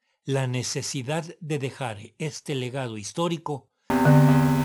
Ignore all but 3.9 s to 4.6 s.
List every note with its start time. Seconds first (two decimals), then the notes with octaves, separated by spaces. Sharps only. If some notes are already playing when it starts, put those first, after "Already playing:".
Already playing: E2 C3
4.05 E2 D3
4.28 E2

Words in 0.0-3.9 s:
la necesidad de dejar este legado histórico